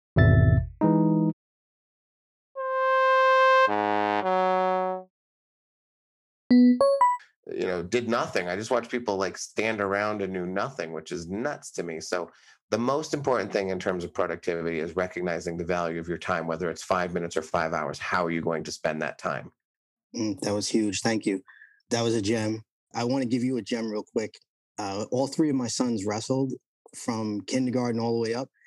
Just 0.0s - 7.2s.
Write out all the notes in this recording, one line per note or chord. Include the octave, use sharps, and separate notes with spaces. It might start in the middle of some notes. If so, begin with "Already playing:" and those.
G#1 E2 B2 E5 A6
E3 G#3 D#4
C5
G#2
F#3
B3
C#5
B5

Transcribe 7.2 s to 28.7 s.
you know, did nothing. I just watched people like stand around and do nothing, which is nuts to me. So the most important thing in terms of productivity is recognizing the value of your time, whether it's five minutes or five hours. How are you going to spend that time? Mm, that was huge. Thank you. That was a gem. I want to give you a gem real quick. Uh, all three of my sons wrestled from kindergarten all the way up.